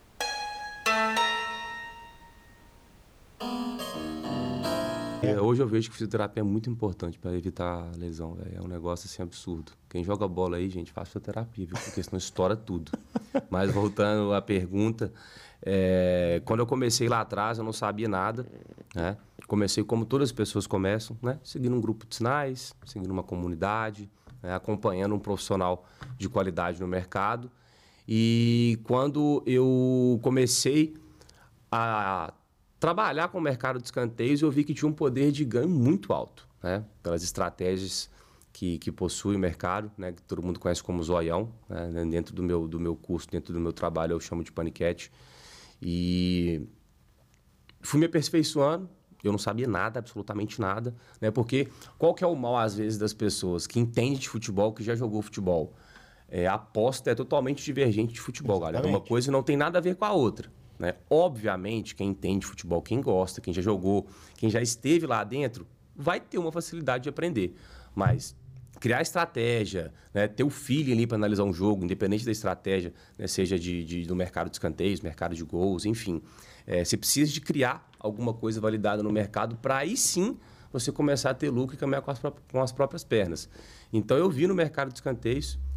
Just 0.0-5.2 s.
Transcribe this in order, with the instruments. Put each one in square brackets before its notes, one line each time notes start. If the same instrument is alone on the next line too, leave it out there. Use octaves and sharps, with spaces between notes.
[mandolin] G#5
A3
A#5
[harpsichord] G#3 A#3 B3
C#5 D#5 C6 C#6
D#2
C#2 G2 B2
A#1 E4 A#4 C5 D#5 G#5